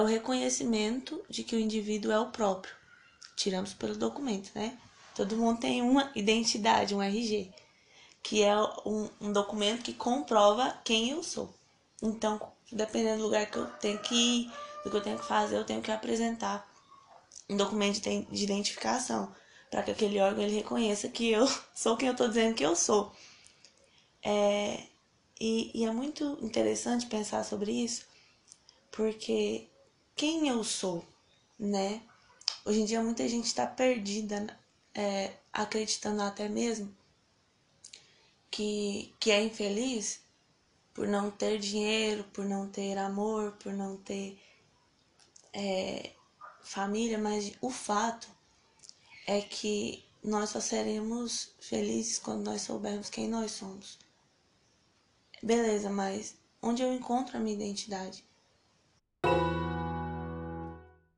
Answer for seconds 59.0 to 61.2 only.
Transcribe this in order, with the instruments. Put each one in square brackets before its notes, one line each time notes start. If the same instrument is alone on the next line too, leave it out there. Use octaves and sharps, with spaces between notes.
[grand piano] E2 B3 E7 [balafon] F4 G#4 C5 [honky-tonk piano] F#4 B5